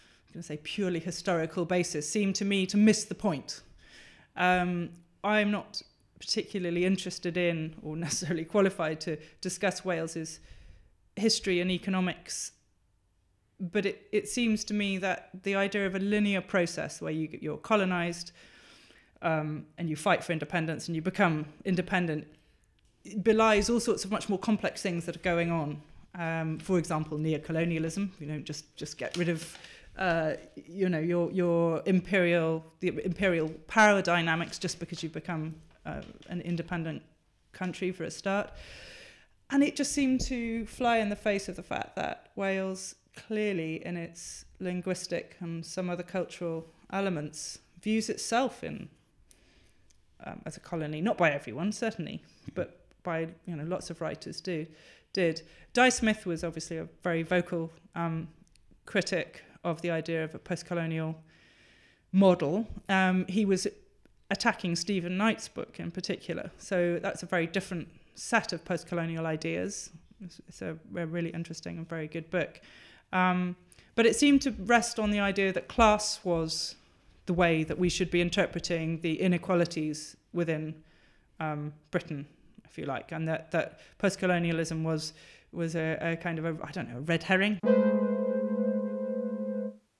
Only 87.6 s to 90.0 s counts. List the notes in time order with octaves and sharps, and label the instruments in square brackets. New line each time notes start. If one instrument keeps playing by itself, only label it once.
[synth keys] G#3 A3 B4 C5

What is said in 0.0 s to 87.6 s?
going to say purely historical basis seem to me to miss the point. Um, I'm not particularly interested in or necessarily qualified to discuss Wales's history and economics, but it, it seems to me that the idea of a linear process where you, you're colonized um, and you fight for independence and you become independent belies all sorts of much more complex things that are going on. Um, for example, neocolonialism. You know, just just get rid of uh, you know your your imperial the imperial power dynamics just because you've become uh, an independent country for a start. And it just seemed to fly in the face of the fact that Wales clearly in its linguistic and some other cultural elements views itself in um, as a colony not by everyone certainly but by you know lots of writers do did. Dai Smith was obviously a very vocal um, critic of the idea of a post-colonial model. Um, he was attacking Stephen Knight's book in particular. So that's a very different set of post-colonial ideas. It's, it's a, a, really interesting and very good book. Um, but it seemed to rest on the idea that class was the way that we should be interpreting the inequalities within um, Britain, if you like, and that, that post-colonialism was was a, a, kind of a I don't know a red herring.